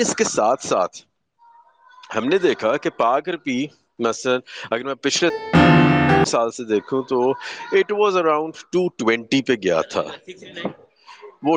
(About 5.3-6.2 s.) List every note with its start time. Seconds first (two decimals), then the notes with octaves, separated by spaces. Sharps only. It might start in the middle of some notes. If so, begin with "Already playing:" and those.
Already playing: A4
5.54 E2 D3 F3
6.08 E3 G4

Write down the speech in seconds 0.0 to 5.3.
اس کے ساتھ ساتھ ہم نے دیکھا کہ پاک روپی، مثلا اگر میں پچھلے